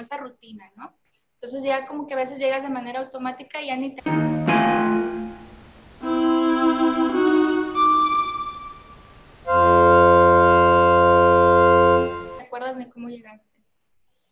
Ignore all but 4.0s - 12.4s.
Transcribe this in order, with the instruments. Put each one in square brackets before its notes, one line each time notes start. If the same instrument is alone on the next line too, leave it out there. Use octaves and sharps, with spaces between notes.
[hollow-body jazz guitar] D#2 D#4
A3 F4 G#5
[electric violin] C4 E4
D#4 F#4
D6
[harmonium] F2 C5 F5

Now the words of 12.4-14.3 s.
acuerdas de cómo llegaste.